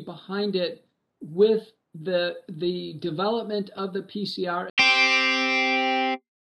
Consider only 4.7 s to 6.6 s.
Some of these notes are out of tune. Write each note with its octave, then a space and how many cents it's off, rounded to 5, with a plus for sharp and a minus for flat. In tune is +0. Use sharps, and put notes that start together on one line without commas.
C4 +0 G4 +0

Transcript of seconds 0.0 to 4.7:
behind it with the the development of the PCR